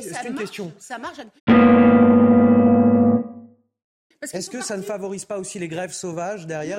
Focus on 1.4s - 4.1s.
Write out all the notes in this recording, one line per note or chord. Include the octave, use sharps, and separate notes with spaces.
G#2 A#3 B3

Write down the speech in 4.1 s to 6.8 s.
Est-ce que ça ne favorise pas aussi les grèves sauvages derrière?